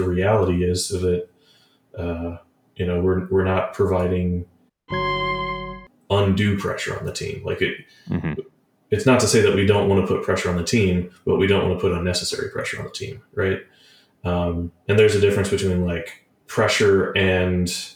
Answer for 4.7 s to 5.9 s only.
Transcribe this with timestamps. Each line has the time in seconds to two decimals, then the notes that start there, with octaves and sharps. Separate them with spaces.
4.90 G1 F#3 C6 G#6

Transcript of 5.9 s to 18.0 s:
undue pressure on the team. Like it, mm-hmm. it's not to say that we don't want to put pressure on the team, but we don't want to put unnecessary pressure on the team, right? Um, and there's a difference between like pressure and